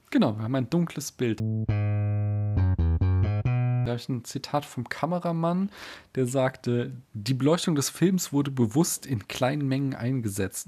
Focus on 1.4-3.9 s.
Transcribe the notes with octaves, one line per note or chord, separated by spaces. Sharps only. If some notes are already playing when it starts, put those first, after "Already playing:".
Already playing: A2
G#2
F#2
E2
F#2
G#2
B2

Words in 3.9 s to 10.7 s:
Da habe ich ein Zitat vom Kameramann, der sagte, die Beleuchtung des Films wurde bewusst in kleinen Mengen eingesetzt.